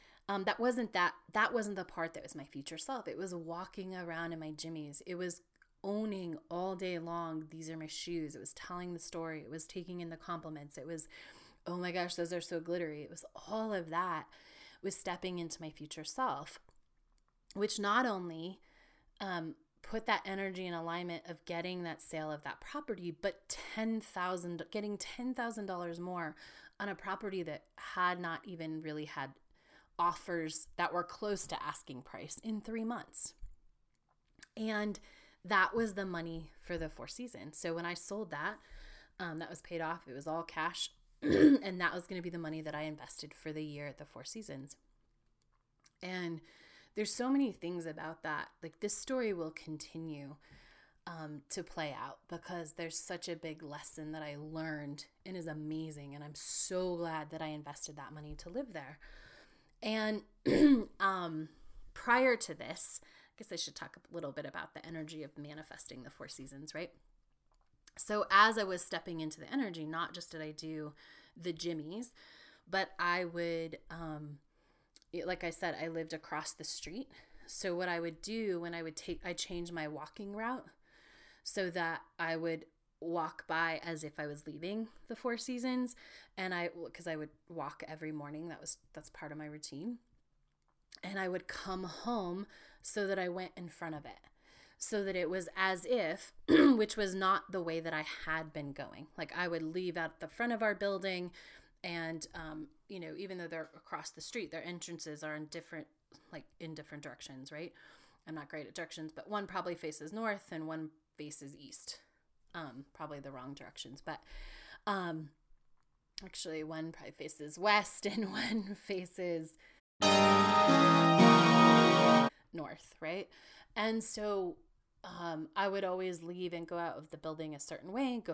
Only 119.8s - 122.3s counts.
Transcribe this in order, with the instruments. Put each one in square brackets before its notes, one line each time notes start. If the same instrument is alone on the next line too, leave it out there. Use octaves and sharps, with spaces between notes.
[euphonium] G2 [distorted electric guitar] G#3 A4 [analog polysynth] D#5 G5 A#5
[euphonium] E3 [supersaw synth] C#4
[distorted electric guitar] C#3 [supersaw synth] F#3 A#3 C#6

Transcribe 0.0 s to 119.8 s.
Um, that wasn't that that wasn't the part that was my future self. It was walking around in my jimmies. It was owning all day long. These are my shoes. It was telling the story. It was taking in the compliments. It was, oh my gosh, those are so glittery. It was all of that was stepping into my future self, which not only um, put that energy in alignment of getting that sale of that property, but ten thousand, getting ten thousand dollars more on a property that had not even really had offers that were close to asking price in three months. And that was the money for the Four Seasons. So when I sold that, um, that was paid off. It was all cash. and that was going to be the money that I invested for the year at the Four Seasons. And there's so many things about that. Like this story will continue um, to play out because there's such a big lesson that I learned and is amazing. And I'm so glad that I invested that money to live there. And um, prior to this, guess I should talk a little bit about the energy of manifesting the four seasons, right? So, as I was stepping into the energy, not just did I do the jimmies, but I would, um, like I said, I lived across the street. So, what I would do when I would take, I changed my walking route so that I would walk by as if I was leaving the Four Seasons and I because I would walk every morning that was that's part of my routine and I would come home so that I went in front of it so that it was as if which was not the way that I had been going. Like I would leave out the front of our building and um, you know even though they're across the street their entrances are in different like in different directions right? I'm not great at directions but one probably faces north and one faces east. Um, probably the wrong directions, but um, actually, one probably faces west and one faces